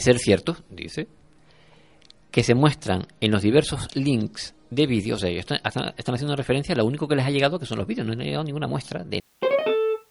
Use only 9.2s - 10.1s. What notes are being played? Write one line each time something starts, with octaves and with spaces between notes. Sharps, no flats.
C5
C#5
D#5
A4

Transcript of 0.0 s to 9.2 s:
ser ciertos, dice, que se muestran en los diversos links de vídeos, están haciendo referencia a lo único que les ha llegado, que son los vídeos, no les ha llegado ninguna muestra de